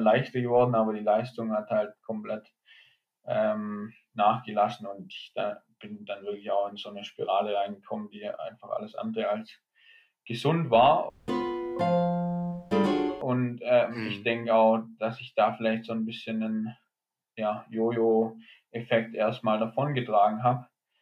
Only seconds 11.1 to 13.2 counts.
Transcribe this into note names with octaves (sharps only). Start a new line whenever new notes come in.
B3 F4 B4
F3 F5
G3 A#3 D4 F4 G#4 A4
D4 F4 F#4 G#4 C#5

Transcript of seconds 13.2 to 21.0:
Und ähm, Mhm. ich denke auch, dass ich da vielleicht so ein bisschen einen ja, Jojo-Effekt erstmal davongetragen habe,